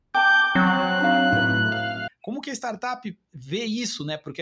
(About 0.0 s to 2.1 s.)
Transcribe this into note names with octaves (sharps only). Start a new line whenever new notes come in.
G5 A5 D6 G6
F#3 C4 F#6
D4 D#4 F5
A2 E4 B4
F5